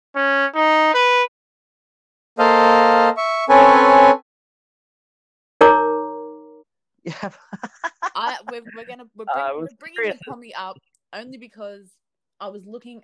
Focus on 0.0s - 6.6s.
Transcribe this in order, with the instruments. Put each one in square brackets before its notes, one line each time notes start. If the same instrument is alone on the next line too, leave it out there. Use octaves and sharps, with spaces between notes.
[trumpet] C#4
D#4
B4
[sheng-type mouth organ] A#3 A4 C5 D#5 F5
E5 C#6
C4 C#4 A4 B4 C#5 G#5
[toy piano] D#4 A#4 C#5 A#5 D6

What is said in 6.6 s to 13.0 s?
yeah. I we're, we're gonna we're, Uh, bring, was we're bringing the pommy up only because I was looking